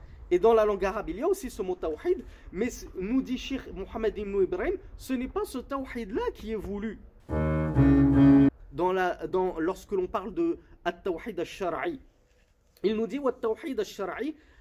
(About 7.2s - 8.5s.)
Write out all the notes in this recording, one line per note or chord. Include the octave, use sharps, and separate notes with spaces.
D#2
C2 C#3
D2 C#3